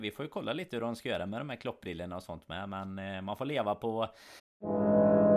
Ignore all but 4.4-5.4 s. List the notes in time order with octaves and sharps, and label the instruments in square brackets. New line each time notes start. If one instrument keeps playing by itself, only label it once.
[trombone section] A1 G2 E3 G#3